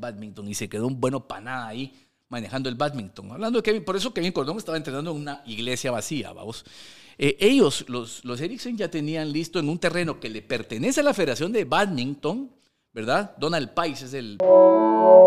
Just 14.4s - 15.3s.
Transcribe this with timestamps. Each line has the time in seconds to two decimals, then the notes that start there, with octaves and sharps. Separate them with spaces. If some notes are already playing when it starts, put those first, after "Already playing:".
Already playing: F#3
14.48 E4
14.72 A3
14.96 F#3